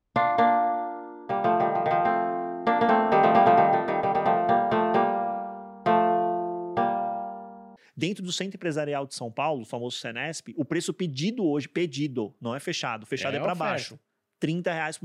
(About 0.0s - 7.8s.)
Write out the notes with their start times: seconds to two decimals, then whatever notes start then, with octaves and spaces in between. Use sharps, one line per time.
0.16 D4 F4
0.38 A#3 D4
1.29 G3 A#3
1.44 F3 A3
1.60 D#3 G3
1.75 F3
1.86 D#3 F3
2.05 A3 C4
2.67 A#3 D4
2.81 A#3
2.89 A3 C4
3.12 D#3 G3
3.23 F3 A3
3.35 G3 A#3
3.46 F3 A3
3.57 D#3 G3
3.73 F3 A3
3.88 D#3 G3
4.03 D#3 G3
4.15 D#3 G3
4.26 F3 A3
4.49 G3 A#3
4.71 F3 A3
4.94 G3 A#3
5.86 F3 A3
6.77 G3 A#3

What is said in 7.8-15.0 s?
Dentro do Centro Empresarial de São Paulo, o famoso Senesp, o preço pedido hoje, pedido, não é fechado, fechado É é, para baixo. 30 reais por